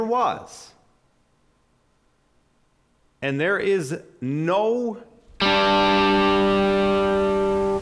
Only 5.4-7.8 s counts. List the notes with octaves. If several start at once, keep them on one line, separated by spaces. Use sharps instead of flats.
G3 D4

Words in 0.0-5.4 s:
was. And there is no